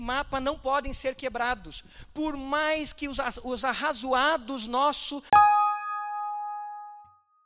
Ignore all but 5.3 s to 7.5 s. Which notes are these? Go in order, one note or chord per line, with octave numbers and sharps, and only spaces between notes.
G#5 D#6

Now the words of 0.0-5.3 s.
mapa não podem ser quebrados. Por mais que os, os arrazoados nossos